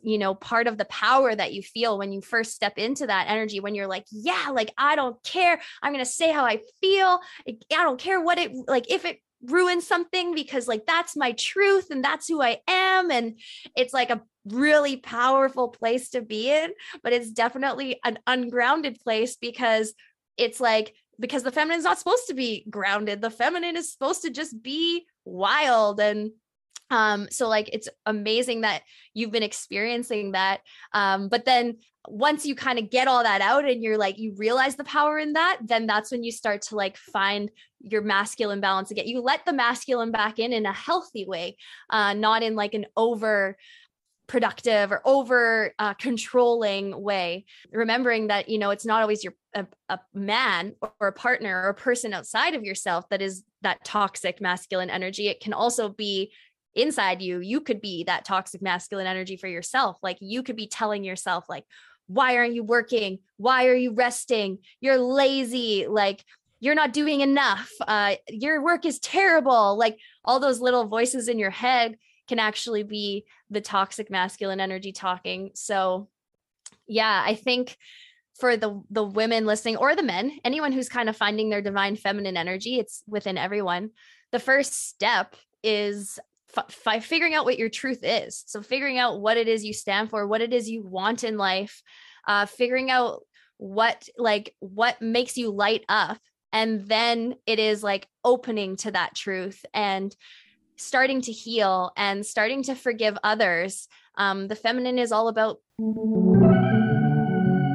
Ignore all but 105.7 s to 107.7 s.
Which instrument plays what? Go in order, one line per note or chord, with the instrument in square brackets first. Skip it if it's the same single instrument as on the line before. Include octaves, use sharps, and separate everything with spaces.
[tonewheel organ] A3
A3
F#3
B2 G4
E5
B2 F#5
G5
A3 F#5
D3
A3
F#3
C#3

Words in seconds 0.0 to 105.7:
you know, part of the power that you feel when you first step into that energy, when you're like, yeah, like, I don't care. I'm going to say how I feel. I don't care what it, like, if it ruin something because like that's my truth and that's who I am and it's like a really powerful place to be in but it's definitely an ungrounded place because it's like because the feminine is not supposed to be grounded the feminine is supposed to just be wild. And um so like it's amazing that you've been experiencing that. Um but then once you kind of get all that out and you're like you realize the power in that then that's when you start to like find your masculine balance again. You let the masculine back in in a healthy way uh not in like an over productive or over uh, controlling way. Remembering that you know it's not always your a, a, man or a partner or a person outside of yourself that is that toxic masculine energy. It can also be inside you. You could be that toxic masculine energy for yourself. Like you could be telling yourself like why aren't you working? Why are you resting? You're lazy. Like you're not doing enough. Uh, your work is terrible. Like all those little voices in your head can actually be the toxic masculine energy talking. So yeah, I think for the the women listening or the men, anyone who's kind of finding their divine feminine energy, it's within everyone. The first step is f- figuring out what your truth is. So figuring out what it is you stand for, what it is you want in life, uh, figuring out what like what makes you light up and then it is like opening to that truth and starting to heal and starting to forgive others. Um, the feminine is all about